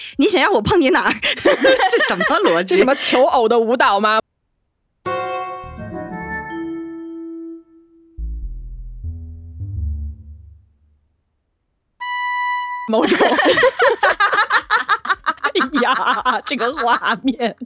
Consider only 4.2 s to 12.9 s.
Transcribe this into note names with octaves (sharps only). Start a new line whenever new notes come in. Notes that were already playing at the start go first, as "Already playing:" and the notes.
F#4 C5 F5
D#1
G#2 F3 A3 D#5 G6
F3 D4 E4 F#4 D#5
F3 G#3 A4
D2
E4
A1
E1
E2
G2
D2
B5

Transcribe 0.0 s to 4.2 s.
你想要我碰你哪儿？是什么逻辑？是什么求偶的舞蹈吗？